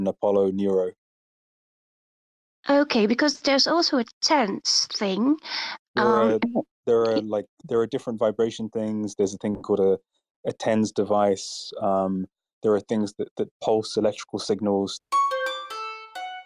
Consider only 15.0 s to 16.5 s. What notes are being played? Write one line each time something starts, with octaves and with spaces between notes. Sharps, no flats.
C#6
C5
D6
A4
F#5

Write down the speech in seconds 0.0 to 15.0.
an Apollo Neuro. Okay, because there's also a TENS thing. There Um, are there are like there are different vibration things. There's a thing called a a TENS device. Um, there are things that, that pulse electrical signals